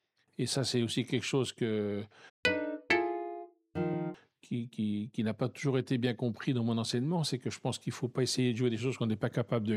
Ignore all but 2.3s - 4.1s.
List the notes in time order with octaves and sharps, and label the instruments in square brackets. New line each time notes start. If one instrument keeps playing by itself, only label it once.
[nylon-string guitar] D4 D#4 A4 [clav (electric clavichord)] B4
[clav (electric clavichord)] E4 A4 [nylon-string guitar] F4 G#4
[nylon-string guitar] D#3 F3